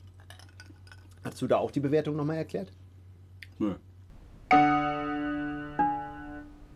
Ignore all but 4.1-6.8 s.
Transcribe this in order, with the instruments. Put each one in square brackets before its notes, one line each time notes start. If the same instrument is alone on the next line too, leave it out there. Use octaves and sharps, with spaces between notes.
[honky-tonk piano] D3 D#6 C#7 [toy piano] F#5
[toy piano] D4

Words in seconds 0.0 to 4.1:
Hast du da auch die Bewertung nochmal erklärt? Nö.